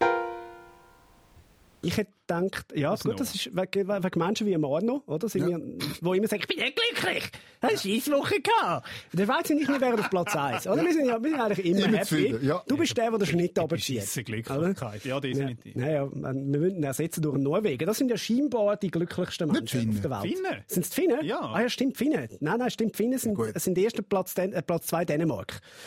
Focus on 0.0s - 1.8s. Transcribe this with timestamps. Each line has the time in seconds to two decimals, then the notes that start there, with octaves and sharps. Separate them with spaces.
0.01 F4 A#4 B4 G5